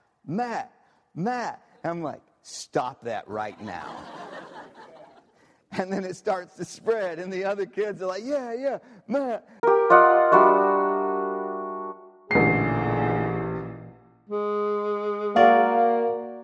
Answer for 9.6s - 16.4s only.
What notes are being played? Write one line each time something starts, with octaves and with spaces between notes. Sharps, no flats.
G4 A#4
F4 D5 D#5 F#5
G3 D4 F#4 E5
A1 A#2 D3 E3 G#4 C7
G#3
A#3 F#4 A#4 D5 F5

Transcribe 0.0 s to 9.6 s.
Matt, Matt. And I'm like, Stop that right now. and then it starts to spread, and the other kids are like, Yeah, yeah, Matt,